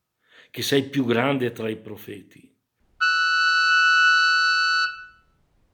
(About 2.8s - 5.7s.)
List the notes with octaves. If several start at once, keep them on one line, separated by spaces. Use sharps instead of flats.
E6 F#6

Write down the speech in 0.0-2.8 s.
che sei più grande tra i profeti,